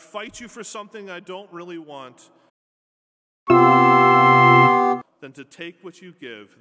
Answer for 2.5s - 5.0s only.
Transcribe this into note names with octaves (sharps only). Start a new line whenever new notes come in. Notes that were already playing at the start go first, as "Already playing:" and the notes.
C3 B3 F4 G4 C6 E6